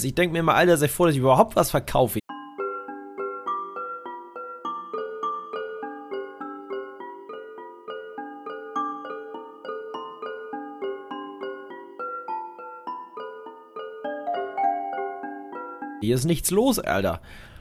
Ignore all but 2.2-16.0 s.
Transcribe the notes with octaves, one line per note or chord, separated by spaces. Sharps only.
D4 C6
G4 B4
D4
G4 B4
F4 D6
B4
F4
B4
E4 D6
A4 C5
E4 D6
A4 C5
D4
G4 C5
D4 E6
G4 C5
F4
A4 C5
F4
A4 C5
D4
A4 C5
D4 D6
C5
A4
E4
A4 C5
E4 C6
A4 C5
D4
G4 C5
D4 C6
G4 C5
F4
B4
F4 A5
B4
E4 B5
A4 C5
E4
A4 C5
D4 D5
F5
G4 C5 E5
G5
D4 F5
G4 C5
D4
F4 B4
D4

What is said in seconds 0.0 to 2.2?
Ich denke mir immer, Alter, sei froh, dass ich überhaupt was verkaufe.